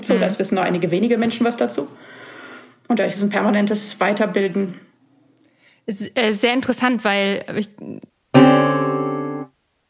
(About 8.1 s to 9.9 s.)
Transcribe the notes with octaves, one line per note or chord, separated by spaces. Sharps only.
D3 C4 C#4 G4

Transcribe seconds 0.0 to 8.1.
zu, mhm. das wissen nur einige wenige Menschen was dazu. Und da ist ein permanentes Weiterbilden. Ist, äh, sehr interessant, weil ich